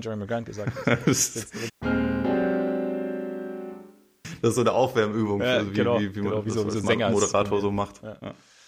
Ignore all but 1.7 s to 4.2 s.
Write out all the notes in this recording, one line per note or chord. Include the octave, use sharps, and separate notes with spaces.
D#1 G#3 C4 F6
F#3 G#3 C4 D4 G4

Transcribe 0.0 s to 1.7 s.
Jeremy Grant gesagt. das, ist,